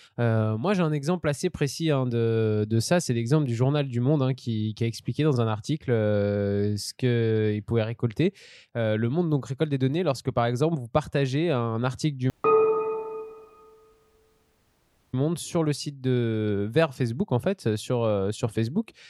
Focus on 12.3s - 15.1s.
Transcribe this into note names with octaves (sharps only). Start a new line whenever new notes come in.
A4 D#6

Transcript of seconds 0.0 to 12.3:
moi, j'ai un exemple assez précis hein, de, de, ça. C'est l'exemple du journal du Monde hein, qui, a expliqué dans un article euh, ce qu'il pouvait récolter. Euh, le Monde donc récolte des données lorsque par exemple vous partagez un article du